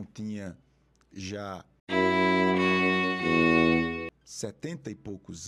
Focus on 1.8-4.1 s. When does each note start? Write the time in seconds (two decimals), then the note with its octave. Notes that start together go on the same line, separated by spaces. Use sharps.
1.90 F#2 E4
2.57 F#4
3.22 E2 F#4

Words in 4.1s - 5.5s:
setenta e poucos